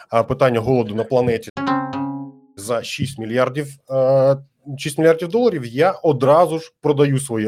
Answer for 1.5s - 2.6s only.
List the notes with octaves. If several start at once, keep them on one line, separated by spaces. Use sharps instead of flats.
C#4
C#3 C4
C#3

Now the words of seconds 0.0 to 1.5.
питання голоду на планеті